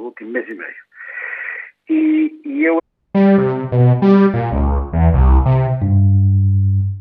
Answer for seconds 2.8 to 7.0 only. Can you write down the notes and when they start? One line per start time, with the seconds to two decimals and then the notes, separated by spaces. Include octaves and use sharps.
3.15 G3
3.38 C3
3.72 B2
4.02 G3
4.34 A#2
4.52 C#2
4.93 E2
5.14 C2
5.46 C3
5.82 G2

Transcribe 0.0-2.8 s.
último mês e meio. E, e eu